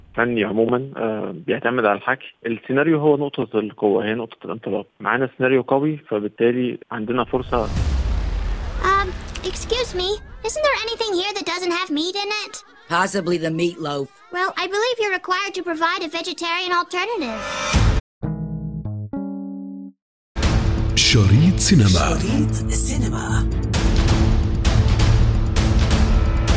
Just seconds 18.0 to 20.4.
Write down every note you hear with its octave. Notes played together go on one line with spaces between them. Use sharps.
B1 D#3 E3 G#3
G#2
G3 C#4